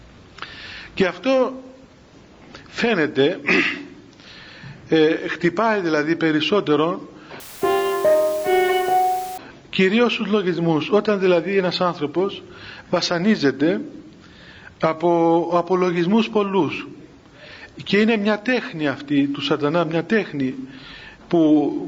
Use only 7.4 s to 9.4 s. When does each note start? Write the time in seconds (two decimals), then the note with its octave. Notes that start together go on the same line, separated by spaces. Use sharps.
7.63 F4 G4
8.05 D#5
8.46 F#4 G4
8.88 F#5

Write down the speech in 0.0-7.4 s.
Και αυτό φαίνεται ε, χτυπάει δηλαδή περισσότερο